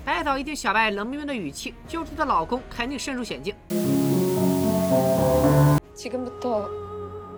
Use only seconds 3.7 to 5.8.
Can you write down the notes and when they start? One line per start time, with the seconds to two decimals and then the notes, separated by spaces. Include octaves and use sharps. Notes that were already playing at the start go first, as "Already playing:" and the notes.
Already playing: F3 G#3
3.84 C#3
4.10 F#3
4.37 F#2
4.64 A3
4.91 C3
5.17 D2
5.44 D3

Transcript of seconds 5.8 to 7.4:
지금부터